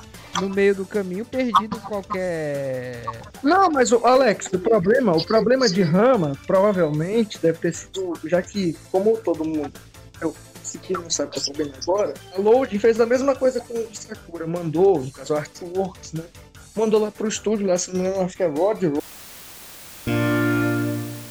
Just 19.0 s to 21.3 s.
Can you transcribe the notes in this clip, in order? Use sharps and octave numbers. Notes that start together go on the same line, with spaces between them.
A#2 D4 F4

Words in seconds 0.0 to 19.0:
no meio do caminho, perdido qualquer. Não, mas o Alex, o problema, o problema de Rama provavelmente deve ter sido, já que, como todo mundo, eu, se quem não sabe, tá sabendo agora, a Loading fez a mesma coisa com o Sakura, mandou, no caso, Artworks, né? Mandou lá pro estúdio, lá, se não me engano, acho que é Rod,